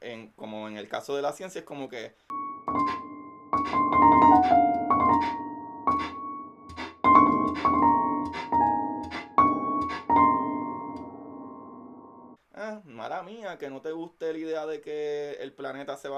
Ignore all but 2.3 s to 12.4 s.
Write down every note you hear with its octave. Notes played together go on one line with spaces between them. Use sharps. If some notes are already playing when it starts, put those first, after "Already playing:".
Already playing: C#6
C#6
C6
C#6
C6
C6
A#5
C6
A#5
F#5
F5
C#6
C6
A#5
C#6
C6
C#6
C6
C#6
C6
A#5
A#5
G#5
C#6
A#5
C6